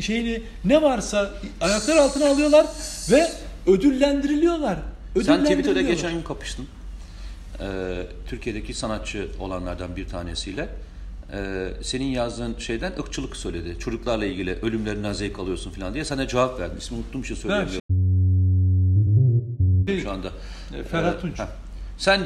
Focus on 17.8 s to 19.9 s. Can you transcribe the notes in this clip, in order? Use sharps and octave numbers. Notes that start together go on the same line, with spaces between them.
F#2
G#2
G#2
C3
A#2
F#2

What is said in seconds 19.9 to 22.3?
şey, şu anda. e, Ferhat Ee, Tunç. heh. Sen